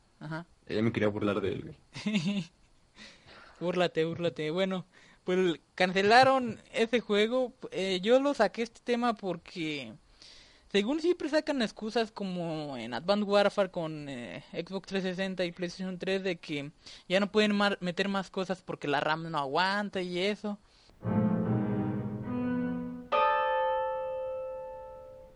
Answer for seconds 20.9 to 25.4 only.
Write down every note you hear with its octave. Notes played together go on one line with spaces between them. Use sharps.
A#1 G#2 B2 F3 G#3 A3
C#2 G#2 B2 D#3 G3 G#3
F2 B3
A4 C5 D5 D#6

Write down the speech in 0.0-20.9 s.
Ajá. Ella me quería burlar de él, güey. Búrlate, búrlate. Bueno, pues cancelaron ese juego. Eh, yo lo saqué este tema porque según siempre sacan excusas como en Advanced Warfare con eh, Xbox 360 y PlayStation 3 de que ya no pueden meter más cosas porque la RAM no aguanta y eso.